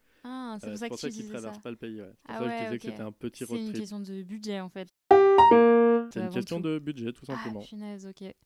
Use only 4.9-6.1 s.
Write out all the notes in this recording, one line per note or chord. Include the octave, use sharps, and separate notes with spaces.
G4
A#5
A#3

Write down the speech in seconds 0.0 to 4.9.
Ah, c'est Euh, pour ça que tu qu'il disais traverse ça. pas le pays. ouais. C'est pour Ah ça que je ouais, disais ok. que c'était un petit C'est road une trip. question de budget en fait.